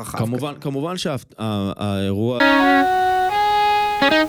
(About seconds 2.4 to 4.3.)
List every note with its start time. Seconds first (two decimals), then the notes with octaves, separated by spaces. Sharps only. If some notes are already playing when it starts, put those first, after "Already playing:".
Already playing: C#4 D#4
2.62 F#4
3.32 G#4
4.02 C#4
4.11 D#4